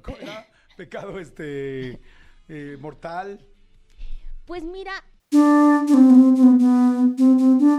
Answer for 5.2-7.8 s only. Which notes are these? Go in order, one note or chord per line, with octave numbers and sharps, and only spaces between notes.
D4
D4
C4
B3
C4
C4
B3
B3
C4
C4
D4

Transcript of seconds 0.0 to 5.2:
pecado este eh, mortal. Pues mira,